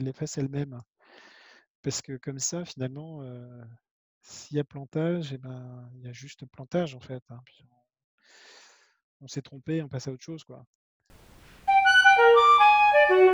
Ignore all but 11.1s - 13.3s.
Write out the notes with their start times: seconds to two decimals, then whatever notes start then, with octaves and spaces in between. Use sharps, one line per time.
11.68 G5
11.85 F#6
12.04 G5
12.18 A#4
12.35 D6
12.60 G#5
12.93 D5
13.09 F#4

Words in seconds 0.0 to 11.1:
les fasse elle-même. Parce que comme ça, finalement, heu, s'il y a plantage et ben, il y a juste plantage, en fait, hein, on on s'est trompé, on passe à autre chose, quoi.